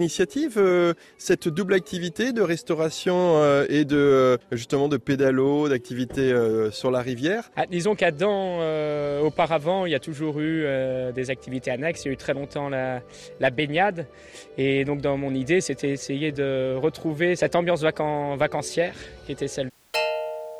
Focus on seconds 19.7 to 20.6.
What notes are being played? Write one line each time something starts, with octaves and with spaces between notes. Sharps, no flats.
A#4 D#5 F5 A5 D#7 F7